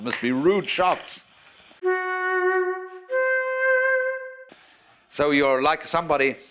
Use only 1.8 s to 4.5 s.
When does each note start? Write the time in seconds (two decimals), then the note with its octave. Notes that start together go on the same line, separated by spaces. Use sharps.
1.83 F#4
3.10 C5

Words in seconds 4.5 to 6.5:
So you're like somebody